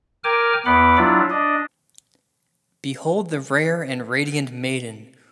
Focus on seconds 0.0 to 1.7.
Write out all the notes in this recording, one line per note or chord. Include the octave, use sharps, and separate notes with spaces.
A#4 G5 G#5 D6 F6
E2 B3 F#5 B5 D6
F#3 D4 E4 F4
D4 D#5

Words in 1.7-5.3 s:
Behold the rare and radiant maiden,